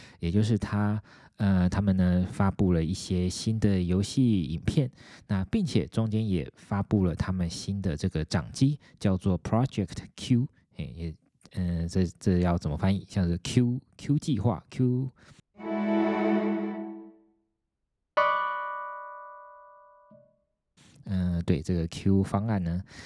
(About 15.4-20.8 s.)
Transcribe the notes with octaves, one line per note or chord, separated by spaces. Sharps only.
G3 G#3 E4 F#4 A4
D5 D#5 B5 C#6 D6 F#6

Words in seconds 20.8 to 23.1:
嗯，对这个 Q 方案呢，